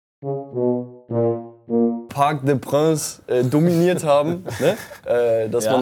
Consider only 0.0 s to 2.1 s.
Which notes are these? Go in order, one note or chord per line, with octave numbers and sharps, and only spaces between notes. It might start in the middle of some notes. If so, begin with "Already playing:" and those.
C#3
B2
A#2
A#2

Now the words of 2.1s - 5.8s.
Parc des Princes äh, dominiert haben. ne? äh, dass Ja. man